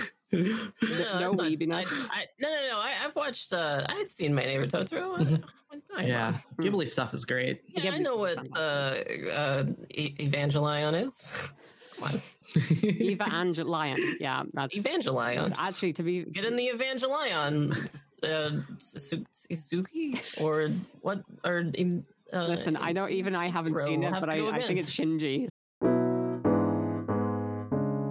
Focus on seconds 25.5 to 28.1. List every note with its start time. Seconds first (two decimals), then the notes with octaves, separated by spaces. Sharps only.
25.82 B2 F#3 B3 E4
26.44 G#2 E3 G#3 B3 D4
27.08 G#2 G#3 B3
27.72 C#3 G#3 D4